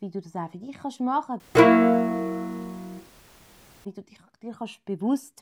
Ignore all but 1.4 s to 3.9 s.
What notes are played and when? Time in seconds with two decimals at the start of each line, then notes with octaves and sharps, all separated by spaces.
1.55 F#3 A#3 E4